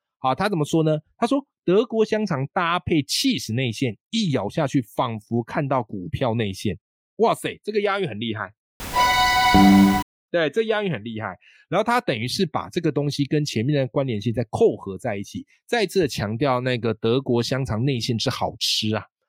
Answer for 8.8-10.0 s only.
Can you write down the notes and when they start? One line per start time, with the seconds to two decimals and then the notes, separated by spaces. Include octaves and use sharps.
8.93 F#5 B5
9.54 G2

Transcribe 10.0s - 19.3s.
对，这押韵很厉害。然后他等于是把这个东西跟前面的关联性再扣合在一起，再次强调那个德国香肠内馅之好吃啊。